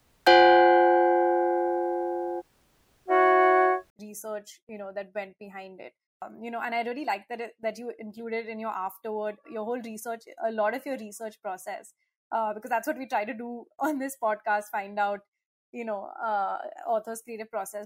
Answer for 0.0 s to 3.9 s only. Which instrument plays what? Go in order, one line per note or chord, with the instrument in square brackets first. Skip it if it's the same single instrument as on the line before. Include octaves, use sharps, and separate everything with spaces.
[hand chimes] F4 C5 F#5 G#5 G6
[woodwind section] E4 F#4 C#5 F#5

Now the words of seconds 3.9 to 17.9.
research, you know, that went behind it. Um, you know, and I really like that it, that you included in your afterword your whole research, a lot of your research process, uh, because that's what we try to do on this podcast. Find out, you know, uh, author's creative process.